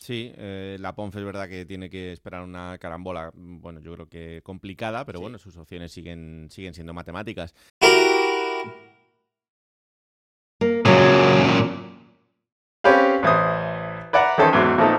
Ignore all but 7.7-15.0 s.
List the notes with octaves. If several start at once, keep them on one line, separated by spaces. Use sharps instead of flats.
E4 F#4 G4 A#4 A#5 B5
A#3
F#2 A#2 C#3 F#3
C4 C#4 G4 B4 F5
A1 E3 C5 D#6
B4 D5 E5 F#5 A#5
D#3 E3 C#4 A4 C5
E2 G#2 E3 F#3 D6
A#2 F3 A3 D#4 A4